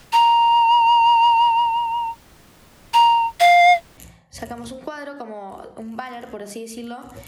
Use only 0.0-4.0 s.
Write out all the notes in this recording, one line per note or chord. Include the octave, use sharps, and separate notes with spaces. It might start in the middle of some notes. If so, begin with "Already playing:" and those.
A#5
A#5
F5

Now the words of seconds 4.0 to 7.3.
sacamos un cuadro como un banner, por así decirlo.